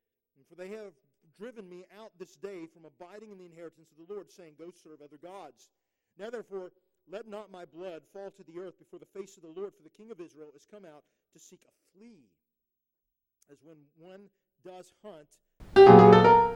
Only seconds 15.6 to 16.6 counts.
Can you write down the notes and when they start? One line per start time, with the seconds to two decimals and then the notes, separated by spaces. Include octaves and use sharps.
15.76 G4
15.86 A#2 F#3 B3 G#4
15.99 G#4
16.13 A4
16.24 A#4